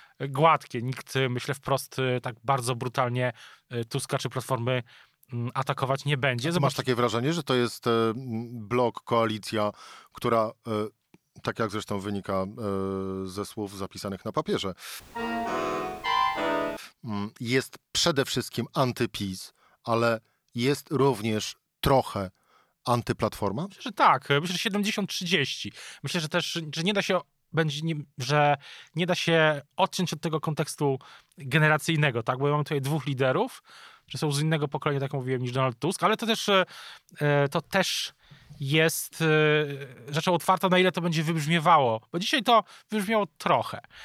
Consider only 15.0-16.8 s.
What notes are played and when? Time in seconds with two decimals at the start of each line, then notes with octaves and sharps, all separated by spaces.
15.16 A2 A#3 A#5
15.46 G#2 D3 E3 B3 F#4
16.04 A#4 G5 A5 B5 C6
16.36 E3 G#3 A3 D4 D#4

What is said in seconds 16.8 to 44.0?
mm, jest przede wszystkim antyPiS, ale jest również trochę antyplatforma? Myślę, że tak. Myślę, że 70-30. Myślę, że też że nie da się będzie, nie, że nie da się odciąć od tego kontekstu generacyjnego, tak? Bo mamy tutaj dwóch liderów, że są z innego pokolenia, tak mówiłem, niż Donald Tusk, ale to też, e, to też jest e, rzeczą otwartą, na ile to będzie wybrzmiewało. Bo dzisiaj to wybrzmiało trochę,